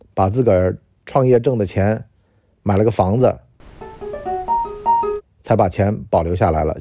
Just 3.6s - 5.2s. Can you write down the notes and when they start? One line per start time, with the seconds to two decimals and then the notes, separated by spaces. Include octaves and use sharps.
3.81 A4
4.01 G#4
4.13 D5
4.26 F#4
4.48 A#5
4.65 G#4
4.86 A#5
5.03 G#4